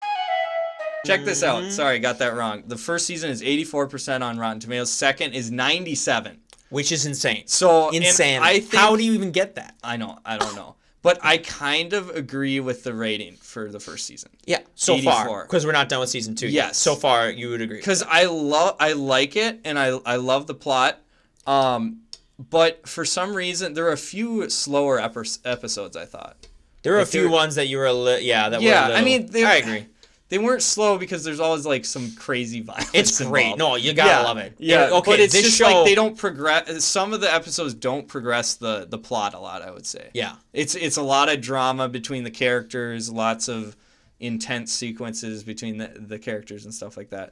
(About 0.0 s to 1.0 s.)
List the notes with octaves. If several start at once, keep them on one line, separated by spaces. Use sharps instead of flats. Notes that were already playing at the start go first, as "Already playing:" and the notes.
G#5
F#5
E5
D#5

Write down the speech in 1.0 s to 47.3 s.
Check this out. Mm-hmm. Sorry, got that wrong. The first season is 84% on Rotten Tomatoes. Second is 97. Which is insane. So Insane. I think How do you even get that? I know, I don't know. But I kind of agree with the rating for the first season. Yeah. So far, because we're not done with season two. yet. Yes. So far, you would agree. because I love I like it and I I love the plot. Um, but for some reason there are a few slower epi- episodes. I thought There were a few ones that you were a li- yeah that were. Yeah, a I mean, they- I agree. they weren't slow because there's always like some crazy violence. It's great. involved. No, you gotta yeah, love it. Yeah, And, okay, but it's this just show. like they don't progress. Some of the episodes don't progress the the plot a lot. I would say. Yeah. It's it's a lot of drama between the characters, lots of intense sequences between the, the characters and stuff like that.